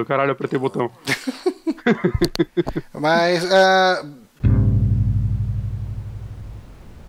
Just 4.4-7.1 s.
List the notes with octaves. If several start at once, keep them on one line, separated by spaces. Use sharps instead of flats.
A1 G2 C3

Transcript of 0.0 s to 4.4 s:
Caralho, apertei o botão. Mas, uh,